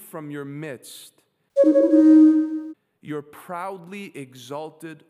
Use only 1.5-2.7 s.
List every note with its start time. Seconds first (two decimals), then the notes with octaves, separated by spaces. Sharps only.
1.57 C#5
1.65 D#4
1.73 C#5
1.82 E4
1.90 D#4